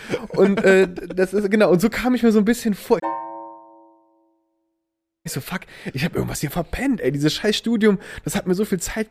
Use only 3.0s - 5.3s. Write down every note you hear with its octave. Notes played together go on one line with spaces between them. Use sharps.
E4 C#5 E5 G5 A#5 C6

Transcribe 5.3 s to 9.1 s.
Ich so, fuck, ich habe irgendwas hier verpennt, ey, dieses scheiß Studium, das hat mir so viel Zeit